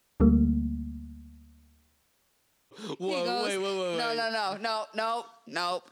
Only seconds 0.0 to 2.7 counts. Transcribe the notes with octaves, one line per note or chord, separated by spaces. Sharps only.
D2 D3 G3 A3 A#3